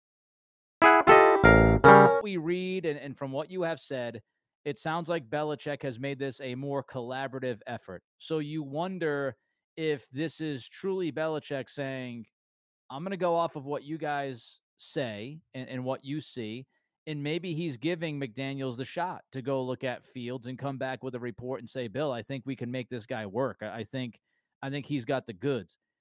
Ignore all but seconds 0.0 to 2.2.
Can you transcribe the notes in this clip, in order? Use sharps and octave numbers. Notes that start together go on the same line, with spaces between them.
E4 G#4 F#5
E4 F4 G4 A4 D#5
A1 A#4 F5
C#3 G3 C#4 A#4